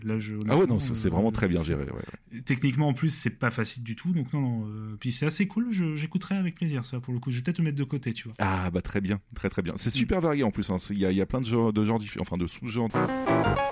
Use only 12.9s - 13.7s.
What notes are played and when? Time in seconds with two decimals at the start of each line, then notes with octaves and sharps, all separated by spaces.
12.94 B2 D#3 F#3
13.08 C4
13.26 A#2 E3 C#4 E4 G4
13.44 G1 G#2 A#4 F5
13.56 C#5 G#5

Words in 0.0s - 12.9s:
Là, je. Ah ouais, non, ça, c'est euh, vraiment très bien géré. Ouais. Techniquement, en plus, c'est pas facile du tout. Donc non, non. euh, puis c'est assez cool. Je, j'écouterai avec plaisir ça. Pour le coup, je vais peut-être le mettre de côté, tu vois. Ah bah très bien, très très bien. C'est super varié en plus. hein. Il y, a, il y a plein de genres, de genres différents, enfin de sous-genres